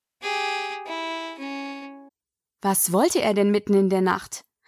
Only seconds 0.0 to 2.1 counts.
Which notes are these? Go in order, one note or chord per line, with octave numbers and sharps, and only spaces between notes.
G4 G#4
E4
C#4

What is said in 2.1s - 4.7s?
Was wollte er denn mitten in der Nacht?